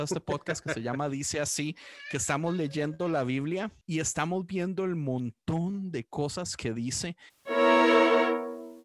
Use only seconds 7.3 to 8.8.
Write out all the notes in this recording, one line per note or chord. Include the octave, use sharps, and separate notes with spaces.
B3 E4 A#4 C#5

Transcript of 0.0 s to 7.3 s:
a este podcast que se llama Dice así, que estamos leyendo la Biblia y estamos viendo el montón de cosas que dice